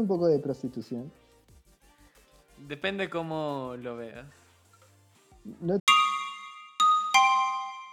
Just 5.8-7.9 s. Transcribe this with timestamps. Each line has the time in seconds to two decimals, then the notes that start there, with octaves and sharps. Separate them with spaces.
5.88 C#6 D#6 C7 D7 F7
6.80 D#6
7.14 G5 C6 C7 D7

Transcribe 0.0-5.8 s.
un poco de prostitución? Depende cómo lo veas. ¿No